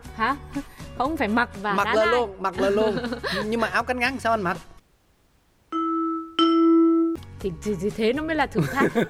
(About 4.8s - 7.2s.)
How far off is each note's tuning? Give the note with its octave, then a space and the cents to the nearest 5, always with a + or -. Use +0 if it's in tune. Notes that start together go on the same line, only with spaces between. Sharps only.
E4 -10
E4 +5